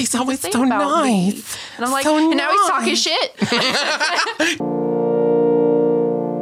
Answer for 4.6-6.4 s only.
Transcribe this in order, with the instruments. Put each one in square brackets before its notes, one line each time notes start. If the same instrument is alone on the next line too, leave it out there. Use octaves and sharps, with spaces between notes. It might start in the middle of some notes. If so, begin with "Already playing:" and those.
Already playing: [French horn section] D3 F3 A#3 D4
A#4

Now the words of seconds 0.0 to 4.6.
He's always so about me. nice. And I'm like, So and now he's talking shit.